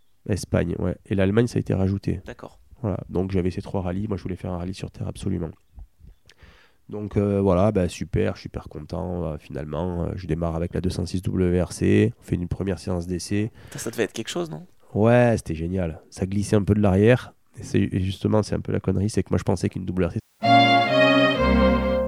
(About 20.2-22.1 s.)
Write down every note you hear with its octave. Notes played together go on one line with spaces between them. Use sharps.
A#2 G#3 C#4 F5
C3 G3 C#4 D#5
C2 C3 G3 A#3 C5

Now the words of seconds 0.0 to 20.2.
Espagne, ouais. Et l'Allemagne, ça a été rajouté. D'accord. Voilà, donc j'avais ces trois rallyes. Moi, je voulais faire un rallye sur terre absolument. Donc euh, voilà, bah, super, super content. euh, finalement, Euh, je démarre avec la 206 WRC. On fait une première séance d'essai. Ça, ça devait être quelque chose, non? Ouais, c'était génial. Ça glissait un peu de l'arrière. Et, et justement, c'est un peu la connerie, c'est que moi je pensais qu'une WRC